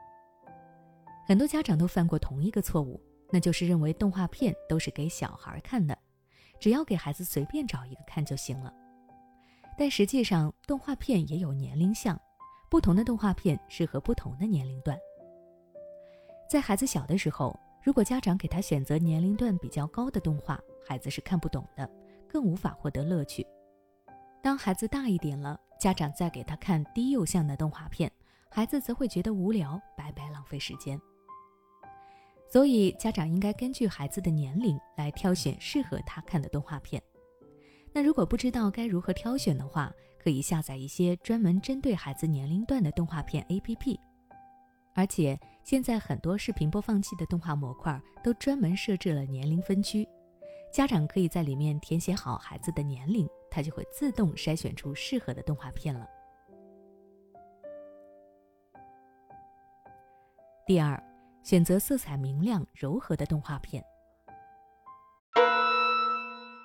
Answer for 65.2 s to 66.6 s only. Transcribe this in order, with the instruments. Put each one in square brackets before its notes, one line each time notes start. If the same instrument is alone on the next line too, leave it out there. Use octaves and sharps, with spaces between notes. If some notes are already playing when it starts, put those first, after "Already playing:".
[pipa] A#3 A#4 B4 [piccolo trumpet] E6